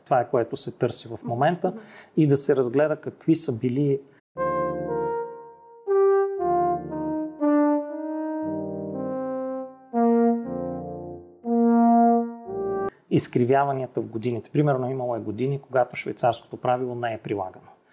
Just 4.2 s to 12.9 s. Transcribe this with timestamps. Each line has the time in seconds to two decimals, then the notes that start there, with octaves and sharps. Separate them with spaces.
4.36 D#2 D3 F3 C5
4.87 A#4
5.87 G4
6.38 D#2 D3 F3 F4
6.89 D#4
7.41 D4
7.90 D#4
8.42 G2 D#3 G3
8.92 C4
9.94 A#3
10.44 F2 D3 F3 C4
11.46 A#3
12.46 A#1 A2 G3 G4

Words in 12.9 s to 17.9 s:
изкривяванията в годините. Примерно имало е години, когато швейцарското правило не е прилагано.